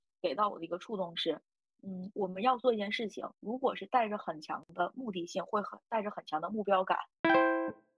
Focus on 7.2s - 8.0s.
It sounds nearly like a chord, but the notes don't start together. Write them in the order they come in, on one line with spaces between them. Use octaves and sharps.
E4 G5 C5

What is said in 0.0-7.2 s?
给到我的一个触动是，嗯，我们要做一件事情，如果是带着很强的目的性，会很带着很强的目标感，